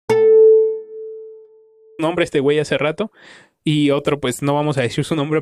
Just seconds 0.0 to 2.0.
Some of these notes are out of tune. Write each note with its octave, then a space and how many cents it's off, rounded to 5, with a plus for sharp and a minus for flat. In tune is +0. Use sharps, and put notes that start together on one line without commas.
A4 +0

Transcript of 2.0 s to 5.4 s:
nombre este güey hace rato. Y otro, pues no vamos a decir su nombre